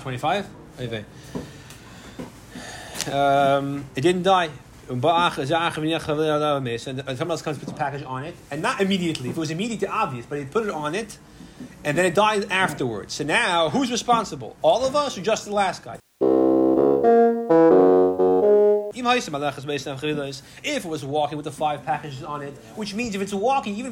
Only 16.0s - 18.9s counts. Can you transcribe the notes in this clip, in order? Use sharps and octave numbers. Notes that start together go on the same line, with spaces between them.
C2
C#2
A#3
E3
F#2
F#2
G#3